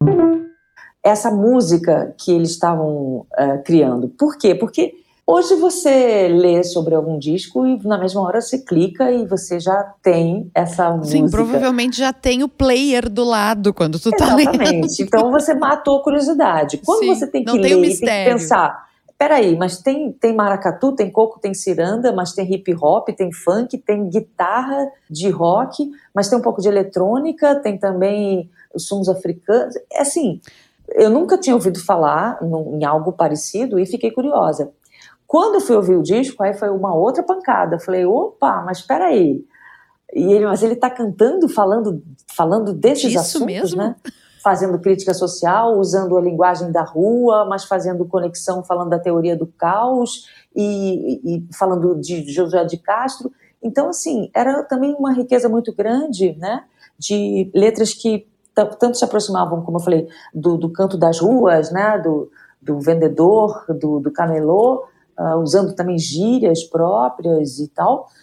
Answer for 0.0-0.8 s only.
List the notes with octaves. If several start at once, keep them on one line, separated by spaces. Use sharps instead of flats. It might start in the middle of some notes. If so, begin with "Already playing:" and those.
D3
G4
F4
E4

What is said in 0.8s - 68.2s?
essa música que eles estavam uh, criando. Por quê? Porque hoje você lê sobre algum disco e na mesma hora você clica e você já tem essa Sim, música. Sim, provavelmente já tem o player do lado quando tu tá Exatamente. lendo. Exatamente. Então você matou a curiosidade. Quando Sim, você tem que ler, tem, tem que pensar peraí, mas tem, tem maracatu, tem coco, tem ciranda, mas tem hip hop, tem funk, tem guitarra de rock, mas tem um pouco de eletrônica, tem também sons africanos. É assim, eu nunca tinha ouvido falar em algo parecido e fiquei curiosa. Quando eu fui ouvir o disco, aí foi uma outra pancada. Eu falei, opa, mas peraí. E ele, mas ele tá cantando, falando, falando desses Isso assuntos, mesmo? né? fazendo crítica social, usando a linguagem da rua, mas fazendo conexão, falando da teoria do caos e, e falando de José de Castro. Então, assim, era também uma riqueza muito grande, né, de letras que tanto se aproximavam, como eu falei, do, do canto das ruas, né, do, do vendedor, do, do camelô, uh, usando também gírias próprias e tal,